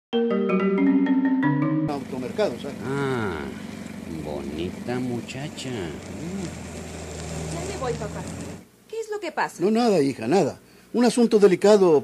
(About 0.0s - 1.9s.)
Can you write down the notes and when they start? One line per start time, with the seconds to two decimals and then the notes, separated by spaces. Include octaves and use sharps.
0.13 A#3 A#4
0.31 G3 G4
0.49 F#3 F#4
0.60 G3 G4
0.78 C#4
0.87 C4
1.06 C4
1.25 C4
1.43 D3 D4
1.62 D#3 D#4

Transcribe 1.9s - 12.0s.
automercado, ¿sabes? Ah, bonita muchacha. Ya me voy, papá. ¿Qué es lo que pasa? No, nada, hija, nada. Un asunto delicado,